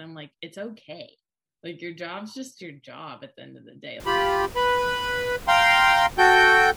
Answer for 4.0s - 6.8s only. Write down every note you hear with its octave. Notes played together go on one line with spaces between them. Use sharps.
F4 G4 B5
B4 B5
F5 G5 A#5 C6
F#4 A4 G5 G6